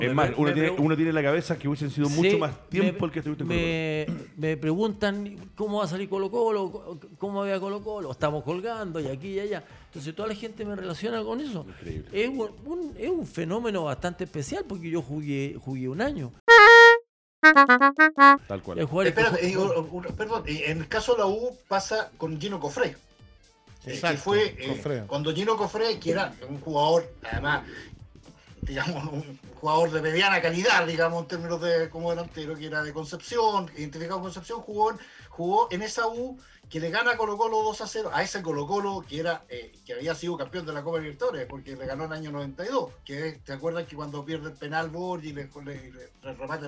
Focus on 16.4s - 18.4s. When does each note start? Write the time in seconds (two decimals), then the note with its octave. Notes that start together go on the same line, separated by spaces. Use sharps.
16.49 A#4
16.58 G#4
16.67 A#4
17.44 D#4
17.56 C#4
17.69 B3
17.81 C#4
17.99 D#4
18.19 C#4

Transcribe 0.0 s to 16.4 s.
Es Me- más, uno, me tiene, uno tiene en la cabeza que hubiesen sido Sí, mucho más tiempo me- el que estuviste en Colo Colo. me, me preguntan cómo va a salir Colo Colo, cómo va a Colo Colo, estamos colgando y aquí y allá. Entonces toda la gente me relaciona con eso. Increíble. Es un, un- es un fenómeno bastante especial porque yo jugué, jugué un año.